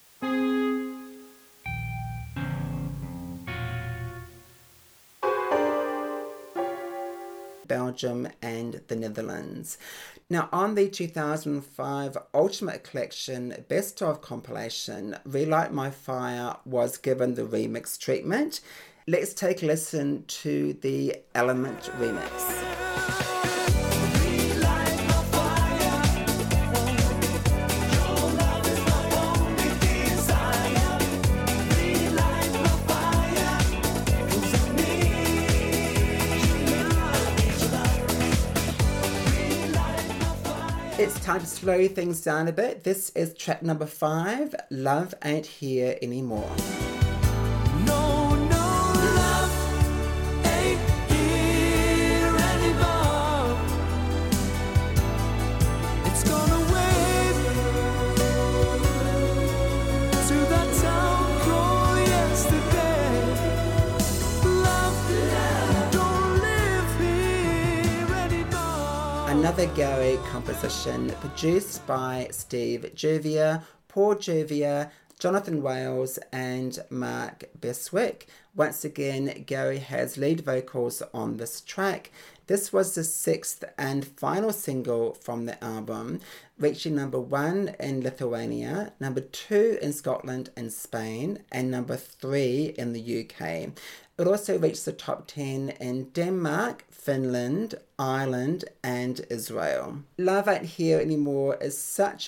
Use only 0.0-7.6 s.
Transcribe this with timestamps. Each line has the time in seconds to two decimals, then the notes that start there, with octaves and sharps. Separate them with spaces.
0.22 C4 G#4
1.66 A#1 D#2 G5
2.36 G#1 E2 C#3 C#4 C5
3.02 F2
3.47 E1 A#2 F4 F#4 C#5
5.23 F#4 G#4 B4 C5 G#5 C#6
5.51 D4 G4 G#4 A#4 C5 D5
6.55 F4 G4 C#5